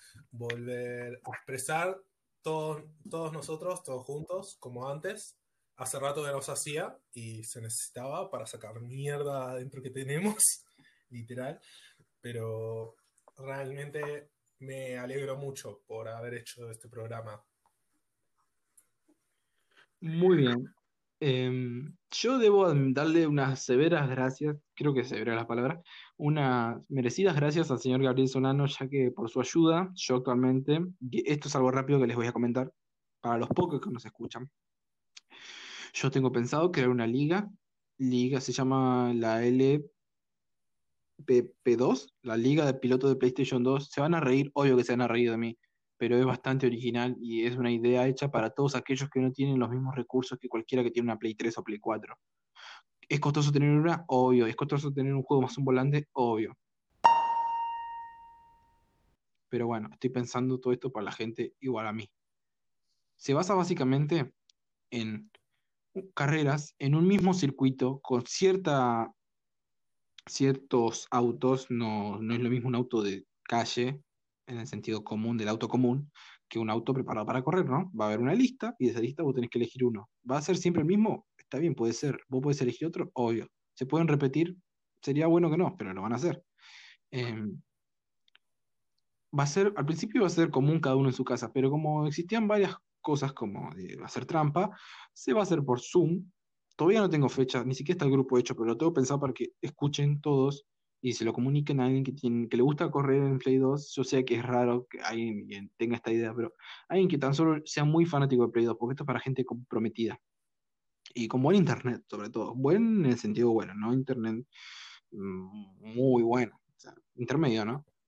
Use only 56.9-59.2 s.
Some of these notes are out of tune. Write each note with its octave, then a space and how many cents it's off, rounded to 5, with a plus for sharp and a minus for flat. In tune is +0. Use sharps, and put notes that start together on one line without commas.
A#5 -10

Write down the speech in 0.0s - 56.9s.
volver a expresar todos, todos nosotros, todos juntos, como antes. Hace rato que no se hacía y se necesitaba para sacar mierda adentro que tenemos, literal. Pero realmente me alegro mucho por haber hecho este programa. Muy bien. Eh, yo debo darle unas severas gracias, creo que severa la palabra, unas merecidas gracias al señor Gabriel Solano, ya que por su ayuda, yo actualmente, esto es algo rápido que les voy a comentar, para los pocos que nos escuchan. Yo tengo pensado crear una liga, liga se llama la LPP2, la Liga de Pilotos de PlayStation 2. Se van a reír, obvio que se van a reír de mí, pero es bastante original y es una idea hecha para todos aquellos que no tienen los mismos recursos que cualquiera que tiene una Play 3 o Play 4. ¿Es costoso tener una? Obvio. ¿Es costoso tener un juego más un volante? Obvio.